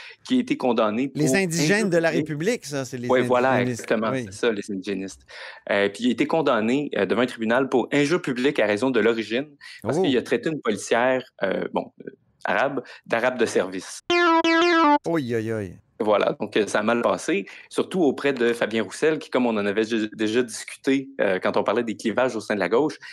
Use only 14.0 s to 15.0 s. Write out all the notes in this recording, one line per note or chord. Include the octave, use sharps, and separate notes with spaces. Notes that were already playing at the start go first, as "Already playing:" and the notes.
F4
E4
E4
F4
E4
D4